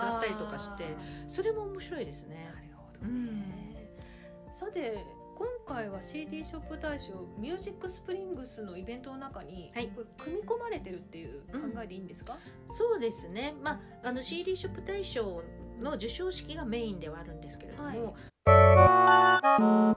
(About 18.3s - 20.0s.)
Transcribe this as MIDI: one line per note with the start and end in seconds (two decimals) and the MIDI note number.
18.47 18.87 42
18.47 18.74 69
18.47 18.87 73
18.47 18.87 74
18.47 18.74 76
18.76 19.35 46
18.76 19.35 66
19.07 19.39 81
19.07 19.39 90
19.44 19.57 61
19.44 19.57 75
19.44 19.57 80
19.58 19.91 54
19.58 19.91 56
19.58 19.93 57